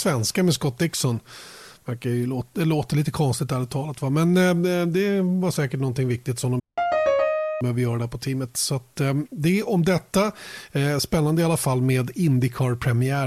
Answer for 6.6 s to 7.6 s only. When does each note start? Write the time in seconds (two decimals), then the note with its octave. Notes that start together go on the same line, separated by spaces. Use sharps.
6.78 F5
6.92 D#5
7.06 C#5
7.19 D#5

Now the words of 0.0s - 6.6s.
svenska med Scott Dixon. Det låter lite konstigt ärligt talat, va? men eh, det var säkert någonting viktigt som de